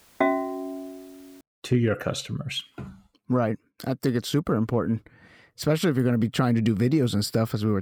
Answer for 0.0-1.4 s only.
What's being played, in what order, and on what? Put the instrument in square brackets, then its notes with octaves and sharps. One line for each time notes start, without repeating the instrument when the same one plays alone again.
[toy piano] C#4 F#4 E5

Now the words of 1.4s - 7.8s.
to your customers. Right. I think it's super important, especially if you're going to be trying to do videos and stuff, as we were